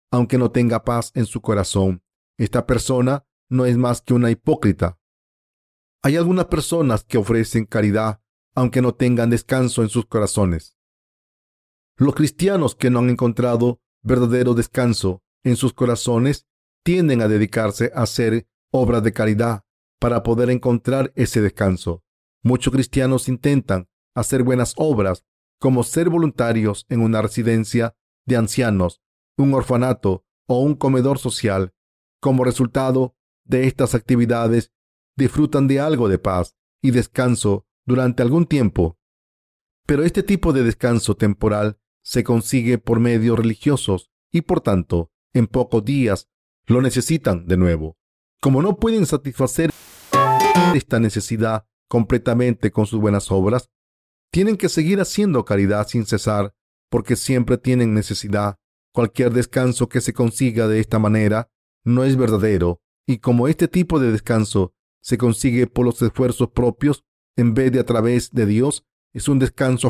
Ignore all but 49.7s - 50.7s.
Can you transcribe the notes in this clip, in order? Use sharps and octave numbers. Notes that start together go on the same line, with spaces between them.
C3 C#5
A5
G4 G#4
F3 F#3 A#4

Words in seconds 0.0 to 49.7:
aunque no tenga paz en su corazón, esta persona no es más que una hipócrita. Hay algunas personas que ofrecen caridad, aunque no tengan descanso en sus corazones. Los cristianos que no han encontrado verdadero descanso en sus corazones tienden a dedicarse a hacer obras de caridad para poder encontrar ese descanso. Muchos cristianos intentan hacer buenas obras como ser voluntarios en una residencia de ancianos, un orfanato o un comedor social. Como resultado de estas actividades, disfrutan de algo de paz y descanso durante algún tiempo. Pero este tipo de descanso temporal se consigue por medios religiosos y por tanto, en pocos días lo necesitan de nuevo. Como no pueden satisfacer